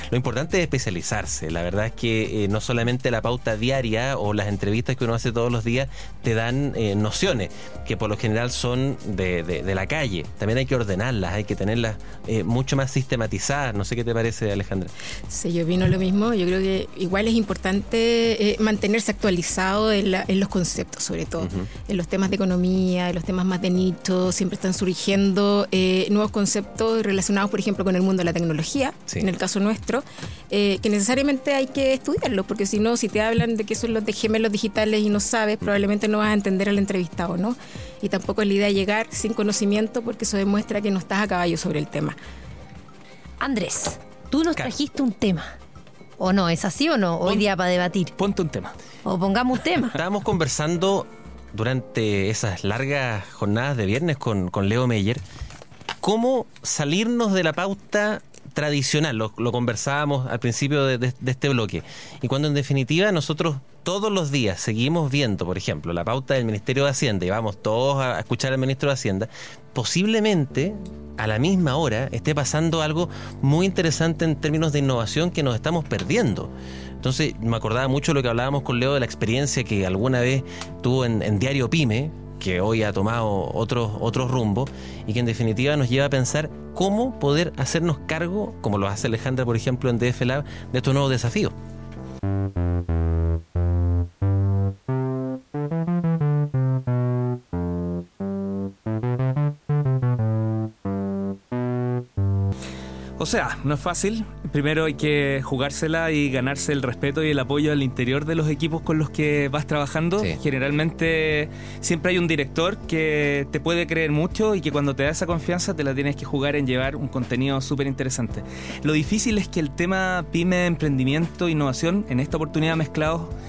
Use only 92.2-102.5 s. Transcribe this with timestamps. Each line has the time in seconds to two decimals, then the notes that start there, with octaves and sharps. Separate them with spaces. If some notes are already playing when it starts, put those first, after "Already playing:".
92.23 G2
92.56 F2
92.88 E2
93.55 F2
94.22 G2
94.88 C3
95.54 D3
95.71 E3
95.87 F3
96.04 E3
96.21 D3
96.54 C3
96.87 B2
97.53 F2
98.20 G2
98.86 A2
99.03 B2
99.19 C3
99.36 D3
99.69 D3
99.85 C3
100.02 B2
100.19 A2
100.85 G2
101.52 B2
102.17 G2